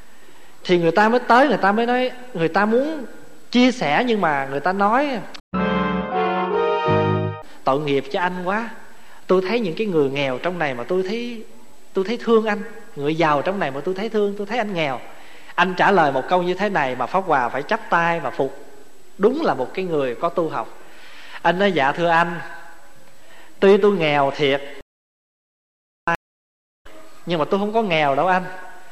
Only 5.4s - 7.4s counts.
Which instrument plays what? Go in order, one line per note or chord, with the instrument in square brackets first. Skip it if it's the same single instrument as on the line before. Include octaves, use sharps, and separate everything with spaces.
[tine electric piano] A#1 F#3 E6 [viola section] D3 G#3 C5
[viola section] F#3 F4 A4 [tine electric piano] F#5
[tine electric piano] G#4 [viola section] A#4 D#5 G5
[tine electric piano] G#2 D#3 F#4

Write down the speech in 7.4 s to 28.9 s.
tội nghiệp cho anh quá. Tôi thấy những cái người nghèo trong này mà tôi thấy tôi thấy thương anh. Người giàu trong này mà tôi thấy thương, tôi thấy anh nghèo. Anh trả lời một câu như thế này mà pháp hòa phải chắp tay và phục. Đúng là một cái người có tu học anh nói dạ thưa anh. Tuy tôi nghèo thiệt, nhưng mà tôi không có nghèo đâu anh.